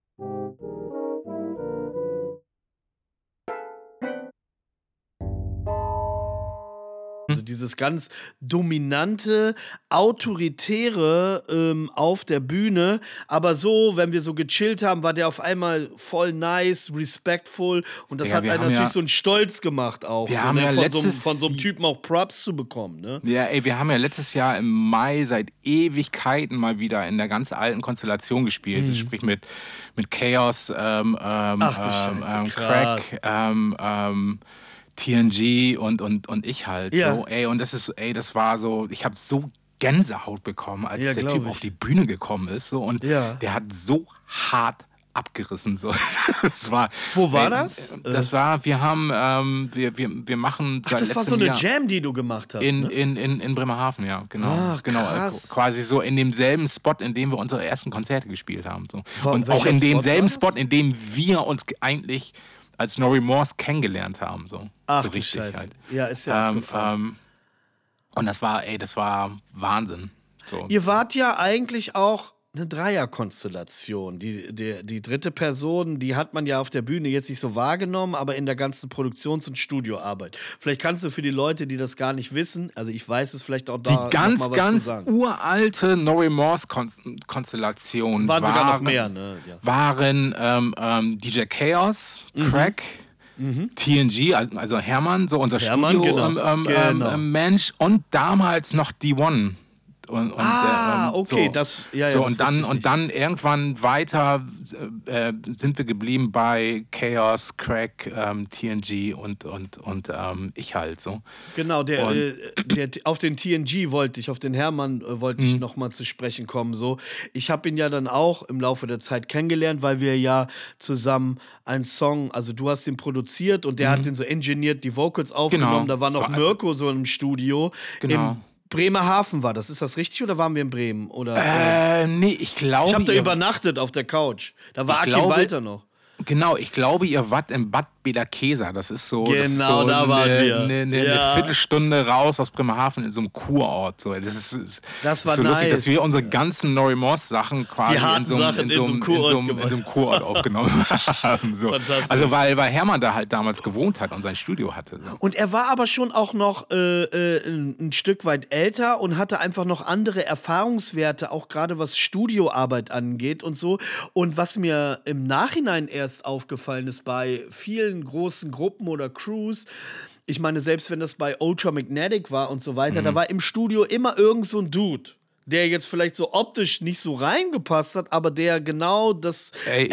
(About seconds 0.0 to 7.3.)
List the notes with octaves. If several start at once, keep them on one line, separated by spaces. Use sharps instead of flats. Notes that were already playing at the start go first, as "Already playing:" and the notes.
G#2 C3 G4
A#1 D#3 G3 G#4 A#4
C#4 D#4 G#4 A#4
G#2 G3 A#3 E4
A#1 D3 A#3 D4 A#4 B4
F#2 D3 F3 B4
G#4 A4 B4 E5 F5
B3 C4 D4 F#5 G5 B5
G#1 E2 G2
G#3 A5 B5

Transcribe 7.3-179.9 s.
Also dieses ganz dominante, autoritäre ähm, auf der Bühne. Aber so, wenn wir so gechillt haben, war der auf einmal voll nice, respectful. Und das Ja, hat einen natürlich ja- so einen Stolz gemacht auch. Wir so, haben ne, ja von, so, einem- letztes- von so einem Typen auch Props zu bekommen. Ne? Ja, ey, wir haben ja letztes Jahr im Mai seit Ewigkeiten mal wieder in der ganz alten Konstellation gespielt. Sprich mit, mit Chaos, ähm, ähm, Mhm. Ach ähm, ähm. Crack, ähm, ähm, TNG und, und, und ich halt. Ja. So, ey, und das ist, ey, das war so, ich habe so Gänsehaut bekommen, als Ja, der Typ ich. auf die Bühne gekommen ist. So, und Ja. der hat so hart abgerissen. So. Das war, Wo war das? Das war, wir haben, ähm, wir, wir, wir machen Ach, das war so eine Jahr Jam, die du gemacht hast. In, ne? in, in, in Bremerhaven, ja, genau. Ah, genau. krass. Quasi so in demselben Spot, in dem wir unsere ersten Konzerte gespielt haben. So. Und auch in Spot demselben Spot, das? in dem wir uns eigentlich als Nori Morse kennengelernt haben. So, Ach, so du richtig Scheiße. halt. Ja, ist ja Ähm, ähm, und das war, ey, das war Wahnsinn. So. Ihr wart ja eigentlich auch eine Dreierkonstellation. Die, die, die dritte Person, die hat man ja auf der Bühne jetzt nicht so wahrgenommen, aber in der ganzen Produktions- und Studioarbeit. Vielleicht kannst du für die Leute, die das gar nicht wissen, also ich weiß es vielleicht auch da Die ganz, ganz uralte Nori Morse Konstellation Waren sogar noch mehr, ne? Ja. waren ähm, ähm, DJ Chaos, Mhm. Crack, TNG, also also Hermann, so unser Hermann, Studio genau. ähm, ähm, Genau. ähm, Mensch und damals noch D1. Und, und, Ah, ähm, okay, so. das- ja, ja, so, das und dann und dann irgendwann weiter äh, sind wir geblieben bei Chaos, Crack, ähm, TNG und und und ähm, ich halt so. Genau, der, Und- äh, der auf den TNG wollte ich, auf den Hermann äh, wollte Mhm. ich noch mal zu sprechen kommen. So, ich habe ihn ja dann auch im Laufe der Zeit kennengelernt, weil wir ja zusammen einen Song, also du hast den produziert und der hat den so engineert, die Vocals aufgenommen. Da war noch Mhm. War- Mirko so im Studio. Genau. Im Bremerhaven war das. Ist das richtig oder waren wir in Bremen? Oder, Äh, nee, ich glaube. ich habe da übernachtet auf der Couch. Da war glaube- Walter noch. Genau, ich glaube, ihr wart in Bad Belakesa. Das ist so, das ist Genau, so da waren eine, wir. Eine, eine, Ja. eine Viertelstunde raus aus Bremerhaven in so einem Kurort. So. Das ist, ist, Das war so lustig, nice. dass wir unsere ganzen Nori Morse Sachen quasi in so, einem, Sachen in, so einem, in, Kurort so einem, in gemacht. so einem Kurort aufgenommen haben. So. Also weil, weil Hermann da halt damals gewohnt hat und sein Studio hatte. So. Und er war aber schon auch noch äh, äh, ein, ein Stück weit älter und hatte einfach noch andere Erfahrungswerte, auch gerade was Studioarbeit angeht und so. Und was mir im Nachhinein erst aufgefallen ist bei vielen großen Gruppen oder Crews, ich meine, selbst wenn das bei Ultra Magnetic war und so weiter, Mhm. da war im Studio immer irgend so ein Dude. Der jetzt vielleicht so optisch nicht so reingepasst hat, aber der genau das Ey, ich